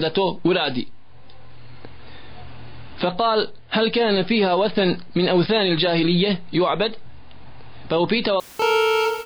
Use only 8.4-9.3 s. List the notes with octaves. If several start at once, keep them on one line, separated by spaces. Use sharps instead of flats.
A4 A#4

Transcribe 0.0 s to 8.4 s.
da to uradi فقال هل كان فيها وثن من أوثان الجاهلية يعبد فأبيته